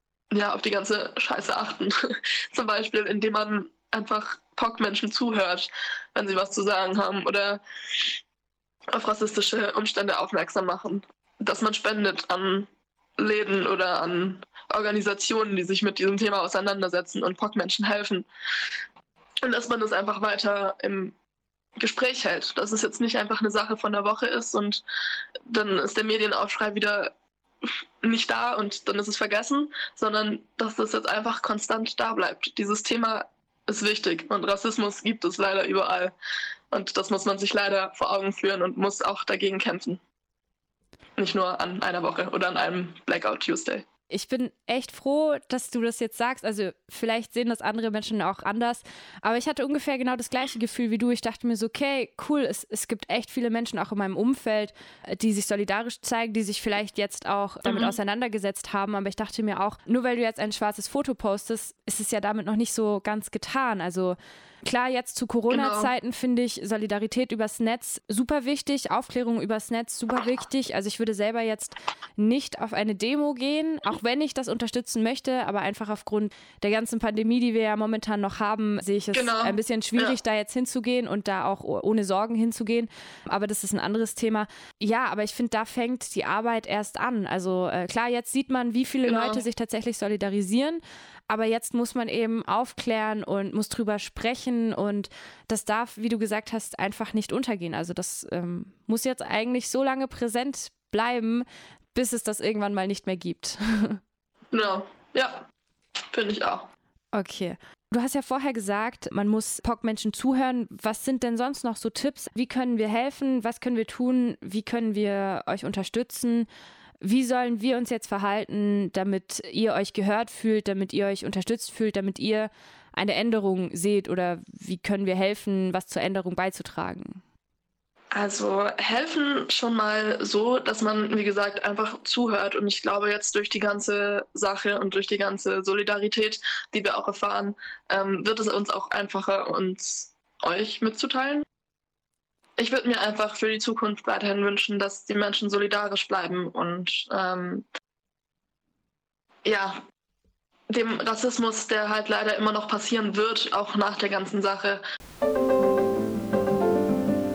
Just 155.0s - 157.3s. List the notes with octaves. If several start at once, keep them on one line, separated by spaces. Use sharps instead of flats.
C4 A4 D5
G4 C5
C4
G4 C5
G3 G4 C5
A2 G4 C5
A2
G3
G2 G4 C5
G4 C5
G2
F4 A4
G2
D4
G2 C4
G2 D4